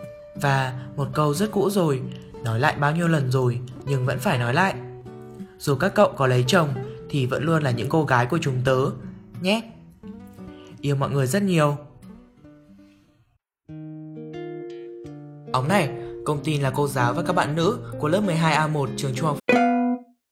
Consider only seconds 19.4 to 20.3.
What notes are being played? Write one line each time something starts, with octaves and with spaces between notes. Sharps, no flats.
B3 B4 F5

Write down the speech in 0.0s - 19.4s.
Và một câu rất cũ rồi Nói lại bao nhiêu lần rồi nhưng vẫn phải nói lại. Dù các cậu có lấy chồng thì vẫn luôn là những cô gái của chúng tớ Nhé. Yêu mọi người rất nhiều. Ống này, công tin là cô giáo và các bạn nữ của lớp 12A1 trường trung học